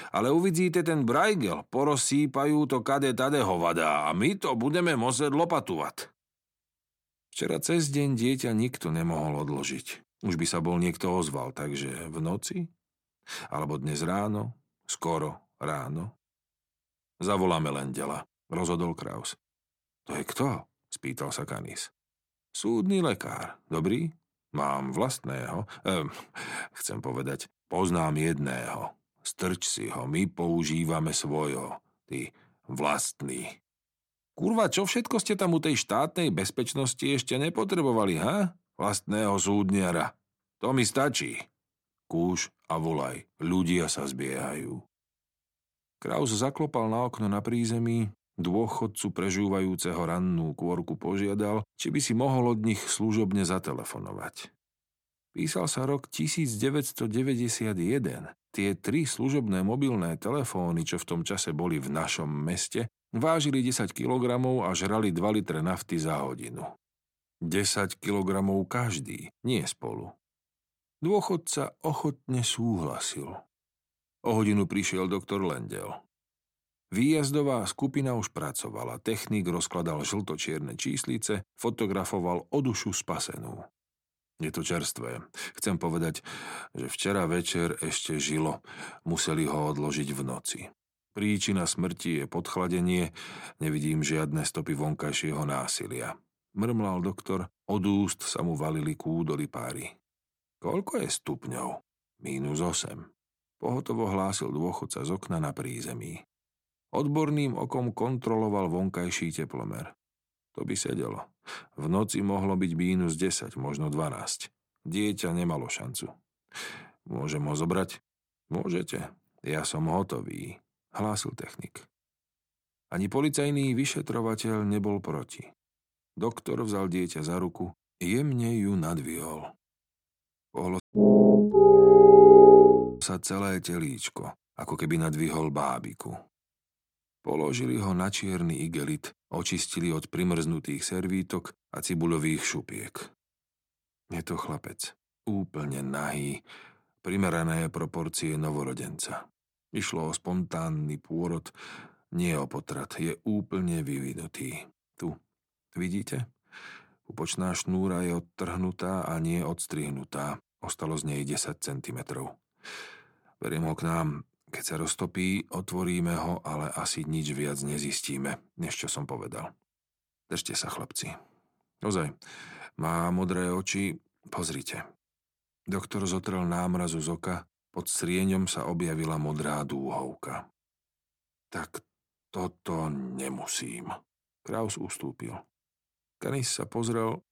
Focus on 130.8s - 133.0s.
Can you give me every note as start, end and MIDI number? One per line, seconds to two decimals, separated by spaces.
130.97 131.38 35
130.97 131.38 45
130.97 131.38 48
130.97 131.47 56
131.54 132.99 35
131.54 132.78 67
131.54 132.99 68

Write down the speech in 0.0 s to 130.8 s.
Ale uvidíte ten brajgel, porozsýpajú to kade tade hovadá a my to budeme musieť lopatovať. Včera cez deň dieťa nikto nemohol odložiť. Už by sa bol niekto ozval, takže v noci? Alebo dnes ráno? Skoro ráno? Zavoláme Lendela, rozhodol Kraus. To je kto? spýtal sa Kanis. Súdny lekár, dobrý? Mám vlastného, ehm, chcem povedať, poznám jedného. Strč si ho, my používame svojho. Ty vlastný. Kurva, čo všetko ste tam u tej štátnej bezpečnosti ešte nepotrebovali, ha? Vlastného súdniara. To mi stačí. Kúš a volaj, ľudia sa zbiehajú. Kraus zaklopal na okno na prízemí, Dôchodcu prežúvajúceho rannú kôrku požiadal, či by si mohol od nich služobne zatelefonovať. Písal sa rok 1991. Tie tri služobné mobilné telefóny, čo v tom čase boli v našom meste, vážili 10 kg a žrali 2 litre nafty za hodinu. 10 kg každý, nie spolu. Dôchodca ochotne súhlasil. O hodinu prišiel doktor Lendel. Výjazdová skupina už pracovala, technik rozkladal žltočierne číslice, fotografoval o dušu spasenú. Je to čerstvé. Chcem povedať, že včera večer ešte žilo. Museli ho odložiť v noci. Príčina smrti je podchladenie, nevidím žiadne stopy vonkajšieho násilia. Mrmlal doktor, od úst sa mu valili kúdoly páry. Koľko je stupňov? Mínus 8. Pohotovo hlásil dôchodca z okna na prízemí. Odborným okom kontroloval vonkajší teplomer. To by sedelo. V noci mohlo byť mínus 10, možno 12. Dieťa nemalo šancu. Môžem ho zobrať? Môžete. Ja som hotový, hlásil technik. Ani policajný vyšetrovateľ nebol proti. Doktor vzal dieťa za ruku, jemne ju nadvihol. Pohlo